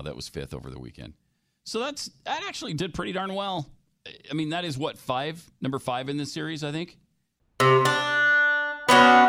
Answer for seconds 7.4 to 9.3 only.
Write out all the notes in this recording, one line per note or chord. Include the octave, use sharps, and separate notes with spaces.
C3
D4
B3 C#4 D4 F#4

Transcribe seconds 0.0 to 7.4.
That was fifth over the weekend. So that's that actually did pretty darn well. I mean, that is what five, number five in this series, I think,